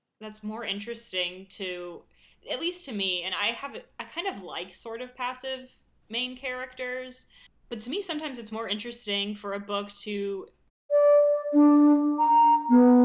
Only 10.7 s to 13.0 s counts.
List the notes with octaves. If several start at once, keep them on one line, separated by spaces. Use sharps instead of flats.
D5
D4
A#5
B3